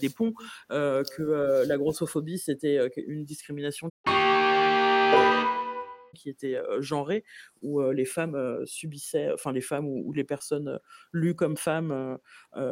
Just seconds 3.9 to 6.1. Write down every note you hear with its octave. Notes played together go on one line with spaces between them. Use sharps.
A#3 D#4 G4 C#6
B4 B5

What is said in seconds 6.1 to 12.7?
qui était genrée où les femmes subissaient enfin les femmes ou, les personnes lues comme femmes